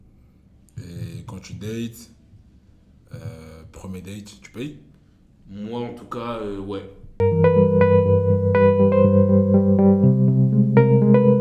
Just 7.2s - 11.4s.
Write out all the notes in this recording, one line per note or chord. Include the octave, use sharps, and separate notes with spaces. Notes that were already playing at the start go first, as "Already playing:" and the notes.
Already playing: G2 A#4
E3
B4
G3
G2 B4
G2
G2
G3 B4
G3
C5
G2
G3
G3
G3
C3
C3
G#3
C3 A#4
G#3
B4